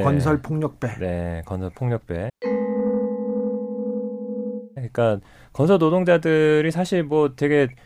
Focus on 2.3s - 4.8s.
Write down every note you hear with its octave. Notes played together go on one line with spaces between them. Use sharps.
G#3 A3 C4 A#4 B4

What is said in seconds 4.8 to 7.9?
그러니까 건설 노동자들이 사실 뭐 되게